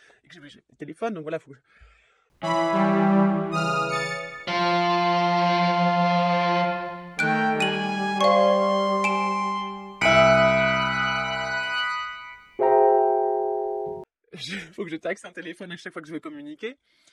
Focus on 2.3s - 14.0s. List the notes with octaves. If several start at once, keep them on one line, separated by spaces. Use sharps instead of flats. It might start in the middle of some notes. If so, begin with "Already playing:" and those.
E3 C#5 E5 G#5 B5
G3
C#3 E3 D#6 F6
A6 C#7
F3 F5 A5 C6
D#3 A3 G5 F#6 D7
G3 G#5 D#7 F#7
C5 D5 F5 C6 C#6
G#5 D7 E7
C2 E5 B5 D#6 F#6 C#7 D7 F#7
F#4 G#4 C5 E5 G5 A#5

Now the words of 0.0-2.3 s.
et que j'ai le téléphone. Donc voilà, faut que je